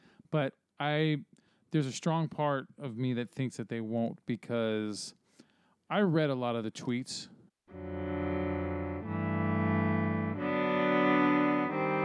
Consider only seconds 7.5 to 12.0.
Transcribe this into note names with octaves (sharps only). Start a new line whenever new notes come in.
F2 D3 F#3
G2 E3 A3
D3 F#3 B3 D4
D#3 G3 C4